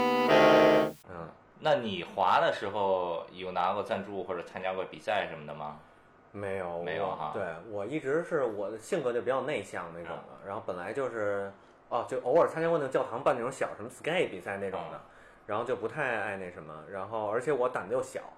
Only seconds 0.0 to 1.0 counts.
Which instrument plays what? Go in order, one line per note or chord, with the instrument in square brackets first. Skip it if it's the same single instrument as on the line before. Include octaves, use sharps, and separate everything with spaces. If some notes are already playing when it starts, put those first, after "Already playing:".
Already playing: [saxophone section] D#2 B3
D2 C3 D#3